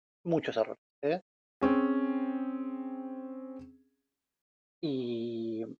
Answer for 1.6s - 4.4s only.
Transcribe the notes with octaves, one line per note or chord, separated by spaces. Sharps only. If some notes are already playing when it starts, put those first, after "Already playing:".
C4 C#4 G#4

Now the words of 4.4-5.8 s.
Y